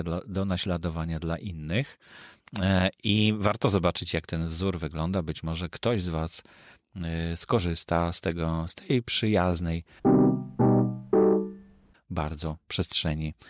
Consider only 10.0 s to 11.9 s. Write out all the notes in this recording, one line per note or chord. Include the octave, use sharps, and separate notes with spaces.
C3 D#3 G3 B3 F#4
B2 G3 D#4
G3 D#4 F#4 A4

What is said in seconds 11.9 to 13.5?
bardzo przestrzeni